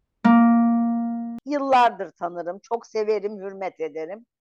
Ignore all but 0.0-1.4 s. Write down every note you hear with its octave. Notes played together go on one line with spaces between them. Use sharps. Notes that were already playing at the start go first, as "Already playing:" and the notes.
A#3